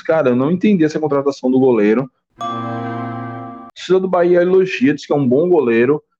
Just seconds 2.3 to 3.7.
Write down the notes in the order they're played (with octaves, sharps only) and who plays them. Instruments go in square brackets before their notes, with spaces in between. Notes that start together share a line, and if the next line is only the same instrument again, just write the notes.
[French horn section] A#2 [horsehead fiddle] C4 E4 [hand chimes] F5 [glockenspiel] D6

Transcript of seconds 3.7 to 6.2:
O do Bahia elogia, diz que é um bom goleiro.